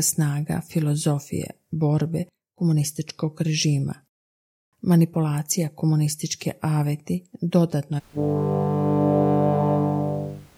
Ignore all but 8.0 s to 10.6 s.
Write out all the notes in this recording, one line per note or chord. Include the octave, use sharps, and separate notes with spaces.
G2 D3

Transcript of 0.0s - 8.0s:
snaga filozofije borbe komunističkog režima. Manipulacija komunističke aveti dodatno